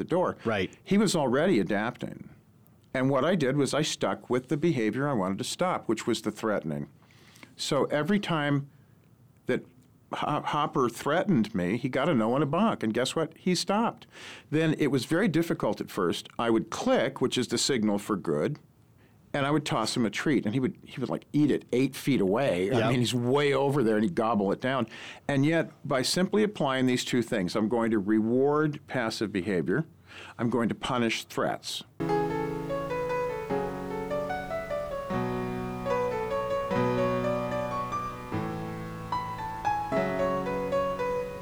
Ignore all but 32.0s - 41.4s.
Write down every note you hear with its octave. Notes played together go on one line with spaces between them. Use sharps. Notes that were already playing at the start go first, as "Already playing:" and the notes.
Already playing: C#3 E3
G#4
A4
C#5
B4
B4
A4
C#3 F#3 G#4
A4
D5
F#5
E5
D5
C#5
B2 F#3
C#5
B4
A4
C#5
C#5
B2 F#3 B4
C#5
D5
D5
C#6
D6
A2 E3
B5
A5
G#5
C#3 F#3 E5
C#5
B4
C#5
B4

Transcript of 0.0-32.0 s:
door. Right. He was already adapting. And what I did was I stuck with the behavior I wanted to stop, which was the threatening. So every time that Hopper threatened me, he got a no and a bonk, and guess what? He stopped. Then it was very difficult at first. I would click, which is the signal for good, and I would toss him a treat, and he would he would like eat it eight feet away. I mean, he's way over there, and he'd gobble it down. And yet, by simply applying these two things, I'm going to reward passive behavior. I'm going to punish threats